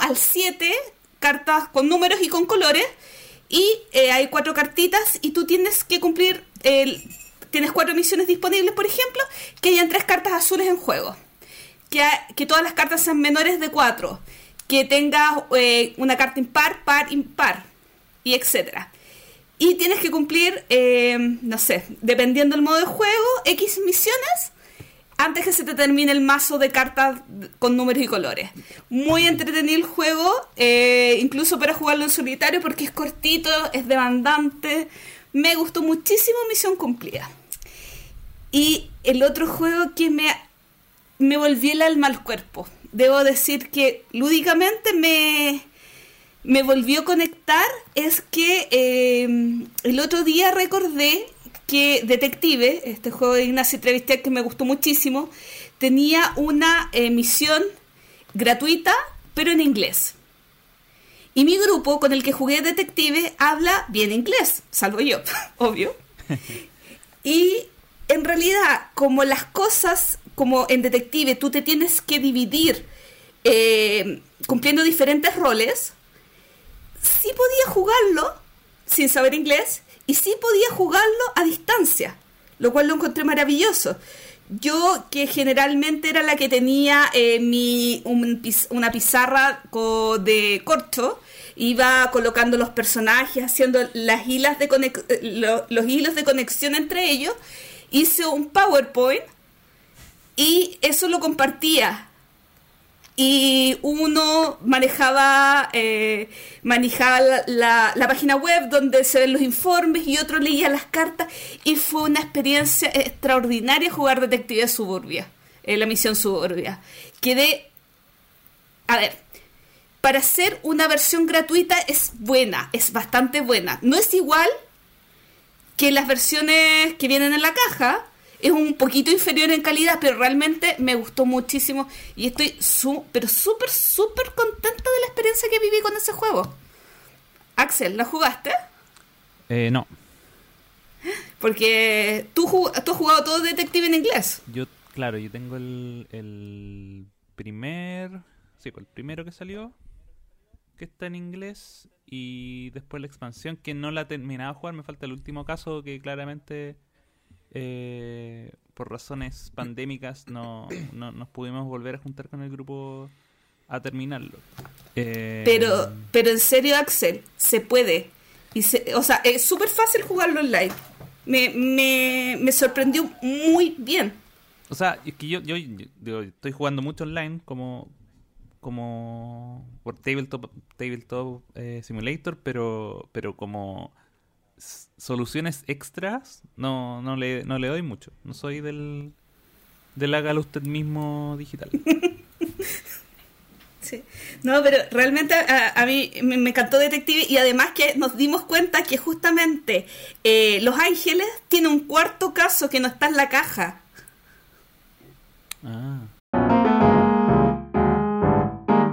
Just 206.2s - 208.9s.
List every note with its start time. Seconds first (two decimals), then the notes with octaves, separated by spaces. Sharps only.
206.33 A#1 A#2 F#3 B3 C#4
206.49 A#3 C4
206.65 A3 B3
206.80 G1 F#2 C#3 F3 G#3 A#3
207.28 C#2 C#3 E3 G3
207.74 D#2 D3 F#3 G#3
208.21 A1 G2 D3 G3
208.68 D#3 G3 G#3 A#3